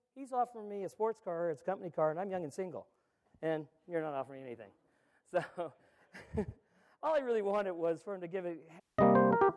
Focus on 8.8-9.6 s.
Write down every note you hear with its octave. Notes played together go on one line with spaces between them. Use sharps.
C3 G3 A#3 D#5
C5
A#4
G4